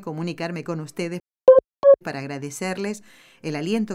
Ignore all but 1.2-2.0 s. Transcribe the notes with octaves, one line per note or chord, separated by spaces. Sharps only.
C5
C#5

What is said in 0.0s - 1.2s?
comunicarme con ustedes